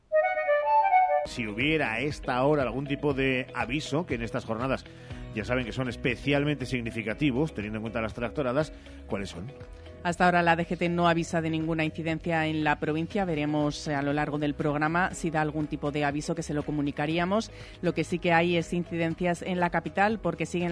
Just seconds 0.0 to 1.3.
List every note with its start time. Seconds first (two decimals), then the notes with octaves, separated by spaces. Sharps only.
0.12 D#5
0.23 F#5
0.35 D#5
0.46 D5
0.64 A5
0.82 G5
0.90 F#5
1.08 D5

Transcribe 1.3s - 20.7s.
si hubiera a esta hora algún tipo de aviso, que en estas jornadas ya saben que son especialmente significativos, teniendo en cuenta las tractoradas, ¿cuáles son? Hasta ahora la DGT no avisa de ninguna incidencia en la provincia. Veremos eh, a lo largo del programa si da algún tipo de aviso que se lo comunicaríamos. Lo que sí que hay es incidencias en la capital porque siguen